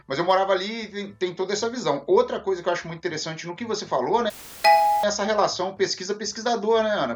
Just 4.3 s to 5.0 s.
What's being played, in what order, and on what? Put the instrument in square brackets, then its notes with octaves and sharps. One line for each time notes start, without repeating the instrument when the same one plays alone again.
[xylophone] E5 G#5